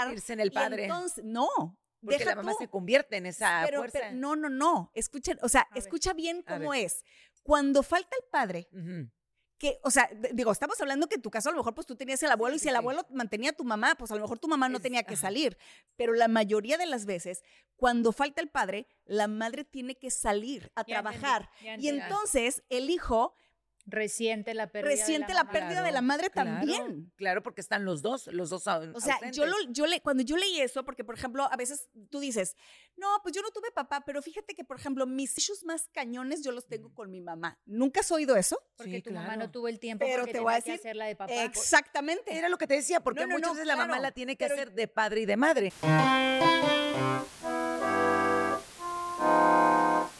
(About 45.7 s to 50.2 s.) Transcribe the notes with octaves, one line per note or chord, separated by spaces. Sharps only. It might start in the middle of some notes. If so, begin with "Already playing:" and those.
D#3
C4
E4
D4
C3
B3 E4
G2 B3 E4 G4 C#5
F4
F3 G#3 B3 D#4 F4